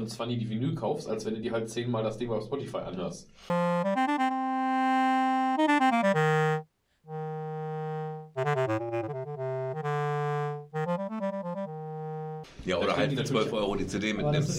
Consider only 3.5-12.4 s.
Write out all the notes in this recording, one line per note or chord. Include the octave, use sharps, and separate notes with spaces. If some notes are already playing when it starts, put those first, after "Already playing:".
Already playing: F3
G3
C4
D4
C4
C4
D#4
D4
C4
A#3
G3
D#3
D#3
C3
D3
C3
A2
A#2
A#2
A2
D3
C3
D3
C3
D#3
D3
D#3
F3
G3
A3
G3
G3
F3
G3
D#3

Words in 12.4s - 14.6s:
Ja, oder halt die für natürlich- 12 Euro die CD Aber das ist mitnimmst.